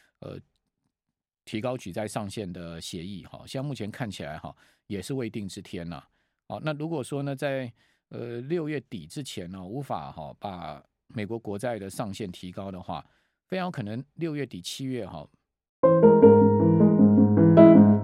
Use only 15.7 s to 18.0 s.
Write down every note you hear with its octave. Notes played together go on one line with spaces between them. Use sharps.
E3 C5
G#3 A#4
G#2 A#4
G#2
E3
G#3
G#2
G#2
E3
G#3 E4
G#2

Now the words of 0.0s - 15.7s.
呃提高举债上限的协议。哈，现在目前看起来哈也是未定之天呐。好，那如果说呢，在呃，六月底之前呢、无法哈、把美国国债的上限提高的话，非常可能六月底七月哈、